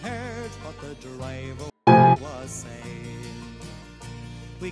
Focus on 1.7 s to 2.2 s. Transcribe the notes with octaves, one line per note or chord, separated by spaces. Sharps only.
C3 F3 G#5